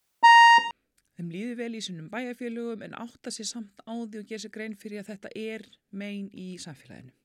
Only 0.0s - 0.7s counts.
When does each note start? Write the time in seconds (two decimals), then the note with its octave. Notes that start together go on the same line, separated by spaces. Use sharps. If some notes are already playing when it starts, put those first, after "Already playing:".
0.23 A#5